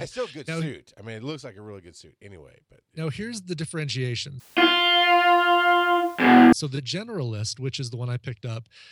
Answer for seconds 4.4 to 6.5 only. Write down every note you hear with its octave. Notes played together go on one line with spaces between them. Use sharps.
F4
E2 B2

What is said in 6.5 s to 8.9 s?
So, the generalist, which is the one I picked up,